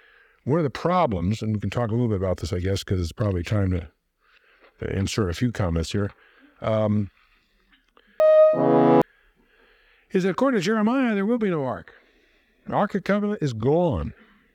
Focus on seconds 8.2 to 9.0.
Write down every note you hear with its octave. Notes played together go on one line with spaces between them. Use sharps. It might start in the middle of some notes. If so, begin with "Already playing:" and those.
Already playing: D#5
C#3 E3 B3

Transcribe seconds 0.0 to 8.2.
One of the problems, and we can talk a little bit about this, I guess, because it's probably time to, insert a few comments here, um,